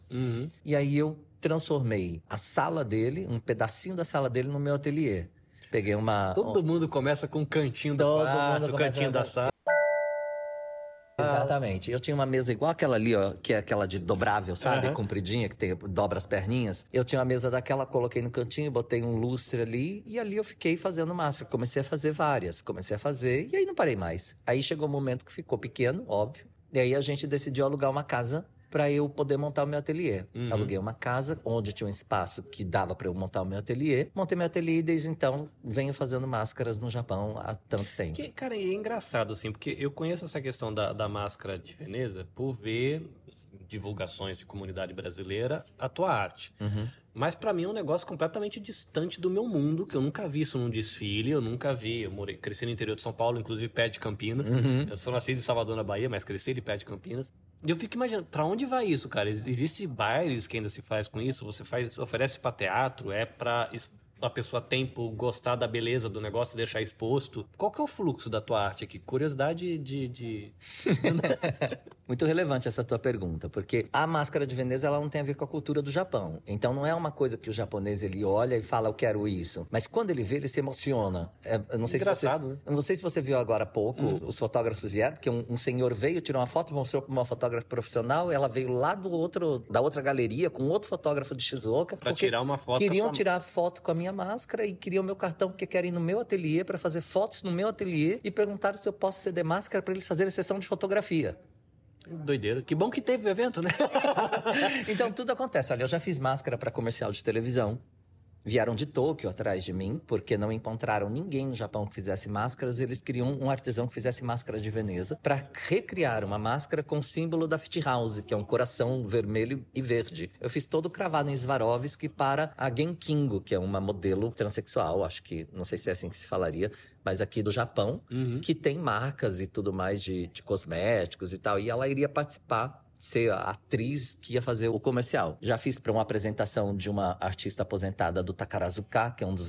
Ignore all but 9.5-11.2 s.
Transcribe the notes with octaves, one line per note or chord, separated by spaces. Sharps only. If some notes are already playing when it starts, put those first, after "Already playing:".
D5 E5 A5 F#6 G6 B6